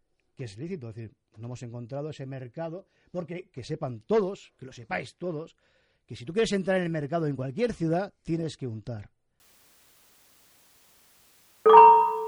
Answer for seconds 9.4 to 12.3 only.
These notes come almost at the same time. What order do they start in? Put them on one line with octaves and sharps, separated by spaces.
A4 D6 A#5 B5